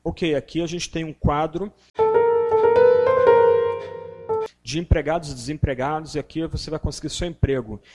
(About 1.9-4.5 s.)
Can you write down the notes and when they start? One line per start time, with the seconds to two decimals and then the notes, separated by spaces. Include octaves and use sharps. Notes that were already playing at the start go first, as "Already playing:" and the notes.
1.99 A4
2.14 A#4
2.51 A4
2.63 A#4
2.76 B4
3.06 C5
3.17 B4
3.27 A#4
3.37 B4
4.29 A4